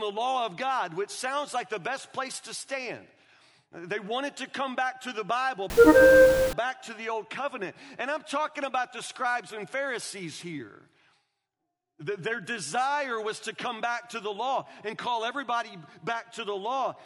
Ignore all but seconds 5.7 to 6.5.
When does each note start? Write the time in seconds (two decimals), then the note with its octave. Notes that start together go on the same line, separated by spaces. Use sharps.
5.77 A#4
5.85 D#4
5.94 C5